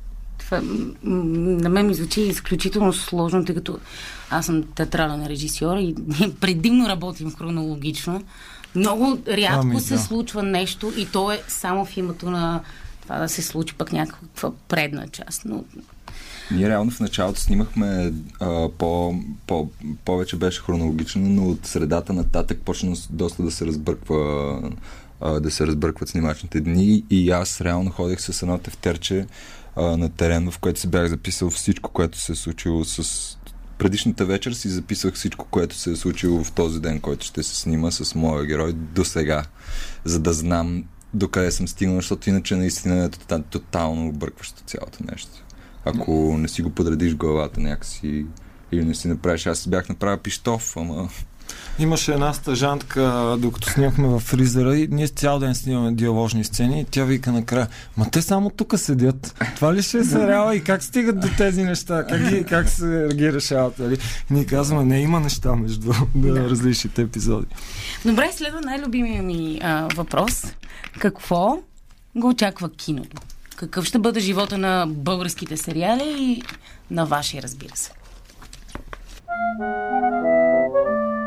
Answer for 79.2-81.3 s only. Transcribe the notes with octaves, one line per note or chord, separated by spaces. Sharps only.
A3 F5
G#3 F#5
B3 G5
F#5
F5
E3 E5
C3
C#5
A3 D5